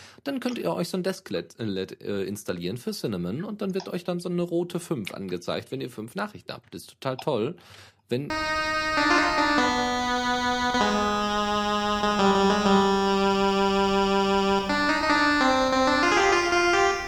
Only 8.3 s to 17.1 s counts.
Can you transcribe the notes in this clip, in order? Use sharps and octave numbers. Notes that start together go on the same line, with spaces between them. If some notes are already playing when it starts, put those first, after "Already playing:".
Already playing: D#4
D4
F4
D#4
D4
B3
B3
G#3
G#3
G3
G3
G#3
G3
D4
D#4
D#4
D4
C4
C4
D4
F4
G#4
G4
F4
F4
G4